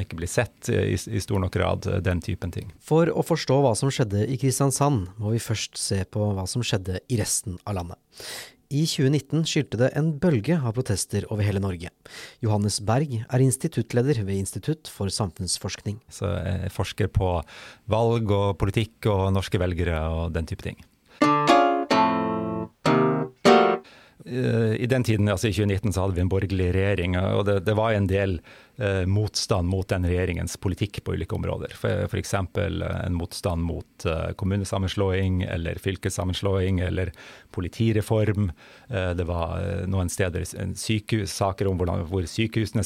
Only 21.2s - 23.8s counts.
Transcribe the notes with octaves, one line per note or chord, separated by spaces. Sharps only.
D3 D4
C#4 D4 F4 G#4 F5 G#5
F2 A2 A3 C4
D#2 C3 D#3
F3 G3 A3 A#3 F#4 G4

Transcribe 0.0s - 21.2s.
man ikke blir sett i, stor nok grad. Den typen ting. For å forstå hva som skjedde i Kristiansand, må vi først se på hva som skjedde i resten av landet. I 2019 skyldte det en bølge av protester over hele Norge. Johannes Berg er instituttleder ved Institutt for samfunnsforskning. Så jeg forsker på valg og politikk og norske velgere og den type ting.